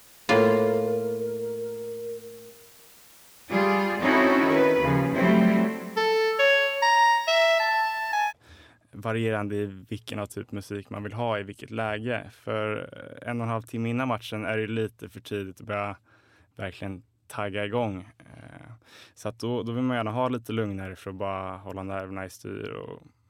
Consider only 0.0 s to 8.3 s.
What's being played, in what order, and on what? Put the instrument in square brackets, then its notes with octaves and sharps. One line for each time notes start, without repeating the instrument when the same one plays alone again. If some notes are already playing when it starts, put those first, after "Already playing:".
[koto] A2 A#3 F4 [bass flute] A#4
[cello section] G3 F4 G#4
C4 C#4 D#4 E4 F#4 A4
D#3 B4
D#2 C#3 F3
F#3 G3 A3 C4 E4 C5
[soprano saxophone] A4
C#5
A#5
E5
A5
G#5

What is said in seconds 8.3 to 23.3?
varierande i vilken av typ musik man vill ha i vilket läge. För eh, en och en halv timme innan matchen är det lite för tidigt att börja verkligen tagga igång. Eh, så att då, då vill man gärna ha lite lugnare för att bara hålla nerverna i styr och